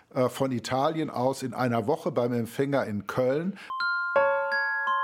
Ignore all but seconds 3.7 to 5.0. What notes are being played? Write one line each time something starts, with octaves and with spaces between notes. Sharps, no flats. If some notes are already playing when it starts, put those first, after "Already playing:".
Already playing: C6
F6
C#5 A5
G#6
C6